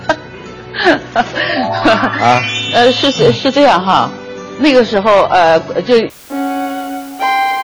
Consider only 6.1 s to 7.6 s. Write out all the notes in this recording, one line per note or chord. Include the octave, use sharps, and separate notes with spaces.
C#4 F#5
G5 C6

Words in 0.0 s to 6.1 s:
啊，呃，是是是这样哈，那个时候呃就